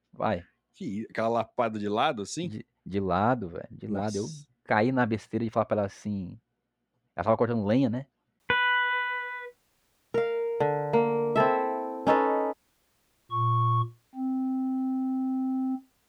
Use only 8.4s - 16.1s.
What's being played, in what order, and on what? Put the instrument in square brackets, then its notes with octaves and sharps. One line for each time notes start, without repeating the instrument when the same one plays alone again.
[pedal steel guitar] B4
[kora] A#4 F5
D3
A#3
C4 E4 A4 E5
C#4 D#4 A4 B4
[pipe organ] A#2 C#6
C4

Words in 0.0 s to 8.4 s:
Vai, Que, aquela lapada de lado, assim? de, de lado, velho, de lado. Eu Nossa. caí na besteira de falar pra ela assim. Ela tava cortando lenha, né?